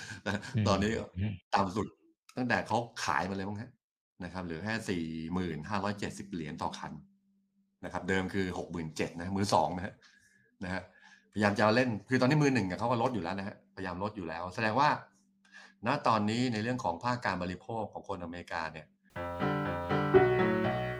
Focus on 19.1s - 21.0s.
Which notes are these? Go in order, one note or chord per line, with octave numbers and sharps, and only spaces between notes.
F2
D3 G3
F2
D3 G3
B1 F#4
A2 F#3
B1